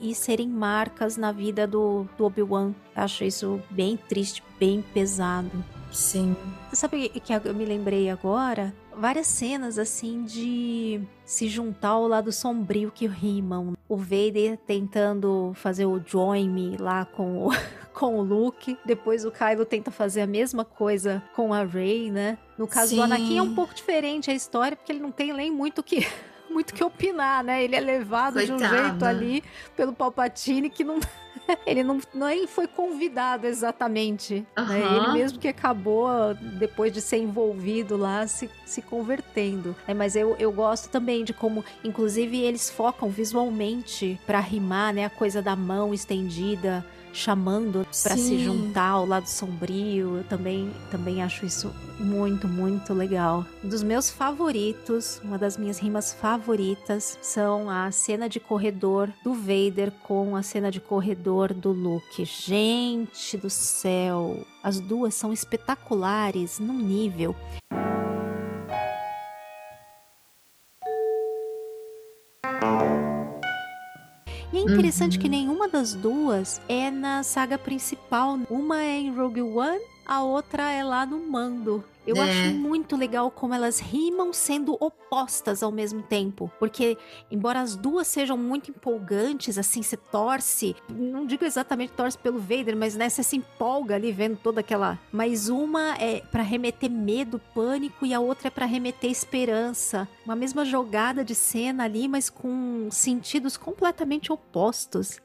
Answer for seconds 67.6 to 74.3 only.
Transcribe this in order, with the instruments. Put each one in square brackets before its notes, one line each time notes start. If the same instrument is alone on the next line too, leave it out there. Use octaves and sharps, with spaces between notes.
[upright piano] G2 E3 A3 F#4
D#5 F#5 G#5
[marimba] A4 F#5
[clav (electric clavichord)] C4
A2
D2
F#5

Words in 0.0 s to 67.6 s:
e serem marcas na vida do, do Obi-Wan. Acho isso bem triste, bem pesado. Sim. Sabe o que eu me lembrei agora? Várias cenas assim de se juntar ao lado sombrio que rimam. O Vader tentando fazer o Join Me lá com o, com o Luke. Depois o Kylo tenta fazer a mesma coisa com a Rey, né? No caso Sim. do Anakin é um pouco diferente a história, porque ele não tem nem muito que muito que opinar, né? Ele é levado Coitado. de um jeito ali pelo Palpatine que não ele não nem foi convidado exatamente. Uhum. Né? Ele mesmo que acabou, depois de ser envolvido lá, se, se convertendo. É, mas eu, eu gosto também de como, inclusive, eles focam visualmente para rimar, né? A coisa da mão estendida chamando para se juntar ao lado sombrio. Eu também, também acho isso muito, muito legal. Um dos meus favoritos, uma das minhas rimas favoritas, são a cena de corredor do Vader com a cena de corredor do Luke. Gente do céu! As duas são espetaculares num nível.